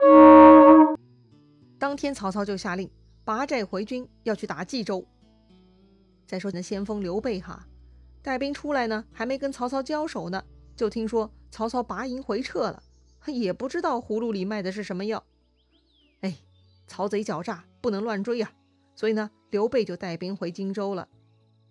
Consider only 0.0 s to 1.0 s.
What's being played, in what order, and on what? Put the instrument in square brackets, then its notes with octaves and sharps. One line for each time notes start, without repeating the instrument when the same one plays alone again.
[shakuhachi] D#4 [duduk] C#5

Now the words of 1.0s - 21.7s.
当天曹操就下令拔寨回军，要去打冀州。再说那先锋刘备哈，带兵出来呢，还没跟曹操交手呢，就听说曹操拔营回撤了，也不知道葫芦里卖的是什么药。哎，曹贼狡诈，不能乱追呀！所以呢，刘备就带兵回荆州了。